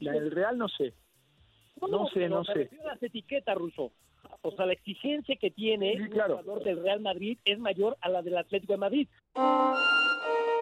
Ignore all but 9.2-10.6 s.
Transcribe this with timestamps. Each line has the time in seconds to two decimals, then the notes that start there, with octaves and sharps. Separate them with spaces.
9.37 C4 D4
9.73 F6
10.23 A#4 D#5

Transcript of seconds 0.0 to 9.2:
La del Real no sé. No sé, no sé. las etiquetas, Ruso. O sea, la exigencia que tiene Sí, claro. jugador del Real Madrid es mayor a la del Atlético de Madrid.